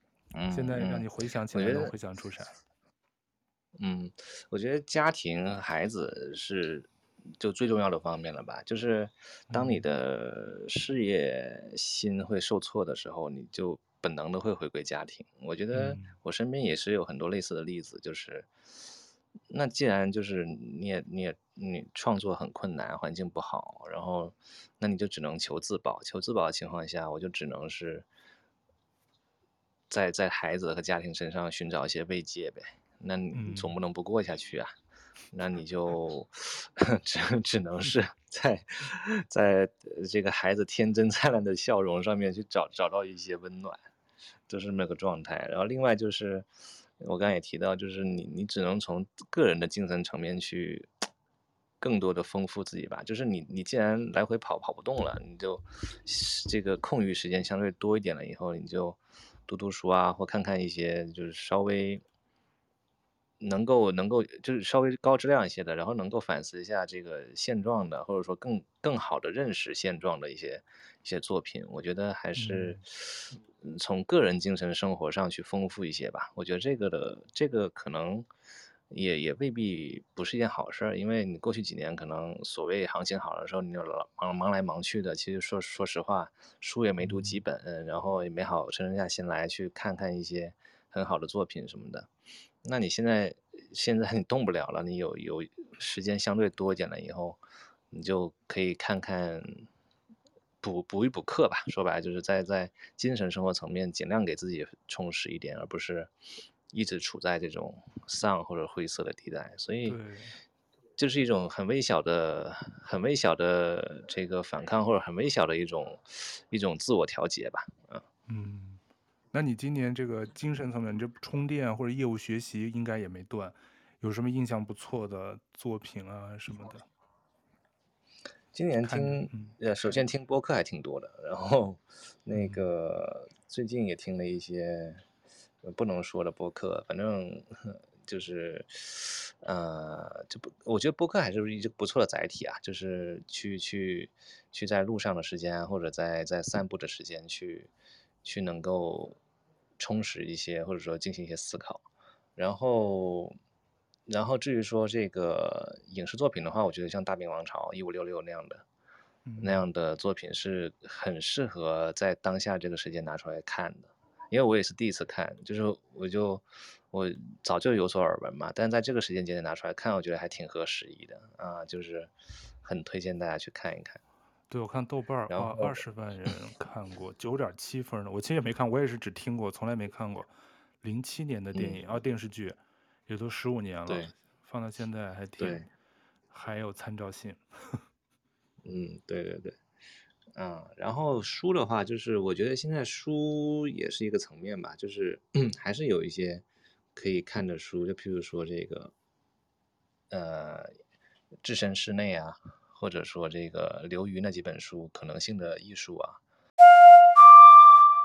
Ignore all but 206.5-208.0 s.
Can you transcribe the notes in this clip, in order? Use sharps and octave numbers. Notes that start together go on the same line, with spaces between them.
F5
D6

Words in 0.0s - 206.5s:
嗯。现在让你回想起来，能回想出啥？嗯，我觉得家庭孩子是就最重要的方面了吧。就是当你的事业心会受挫的时候，你就本能的会回归家庭。我觉得我身边也是有很多类似的例子，就是那既然就是你也你也你创作很困难，环境不好，然后那你就只能求自保。求自保的情况下，我就只能是在在孩子和家庭身上寻找一些慰藉呗。那你总不能不过下去啊，嗯、那你就只只能是 在在这个孩子天真灿烂的笑容上面去找找到一些温暖，就是那个状态。然后另外就是我刚才也提到，就是你你只能从个人的精神层面去更多的丰富自己吧。就是你你既然来回跑跑不动了，你就这个空余时间相对多一点了以后，你就读读书啊，或看看一些就是稍微。能够能够就是稍微高质量一些的，然后能够反思一下这个现状的，或者说更更好的认识现状的一些一些作品，我觉得还是从个人精神生活上去丰富一些吧。我觉得这个的这个可能也也未必不是一件好事儿，因为你过去几年可能所谓行情好的时候，你就老忙忙来忙去的，其实说说实话，书也没读几本，然后也没好沉下心来去看看一些很好的作品什么的。那你现在现在你动不了了，你有有时间相对多一点了以后，你就可以看看补补一补课吧。说白了就是在在精神生活层面尽量给自己充实一点，而不是一直处在这种丧或者灰色的地带。所以，就是一种很微小的、很微小的这个反抗，或者很微小的一种一种自我调节吧。嗯嗯。那你今年这个精神层面，你这充电或者业务学习应该也没断，有什么印象不错的作品啊什么的？今年听呃，首先听播客还挺多的，然后那个最近也听了一些不能说的播客，反正就是呃，就不，我觉得播客还是一个不错的载体啊，就是去去去在路上的时间，或者在在散步的时间去去能够。充实一些，或者说进行一些思考，然后，然后至于说这个影视作品的话，我觉得像《大明王朝》一五六六那样的，嗯、那样的作品是很适合在当下这个时间拿出来看的，因为我也是第一次看，就是我就我早就有所耳闻嘛，但是在这个时间节点拿出来看，我觉得还挺合时宜的。啊，就是很推荐大家去看一看。对，我看豆瓣儿啊，二十万人看过，九点七分呢。我其实也没看，我也是只听过，从来没看过。零七年的电影啊、电视剧，也都十五年了，放到现在还挺，还有参照性。嗯，对对对，嗯，然后书的话，就是我觉得现在书也是一个层面吧，就是还是有一些可以看的书，就譬如说这个，呃，置身事内啊。或者说这个刘瑜那几本书，可能性的艺术啊